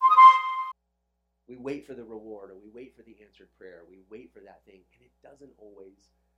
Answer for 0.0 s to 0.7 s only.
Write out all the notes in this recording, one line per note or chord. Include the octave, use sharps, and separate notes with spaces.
C6
D#6
C6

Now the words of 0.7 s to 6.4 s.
We wait for the reward or we wait for the answered prayer. We wait for that thing. And it doesn't always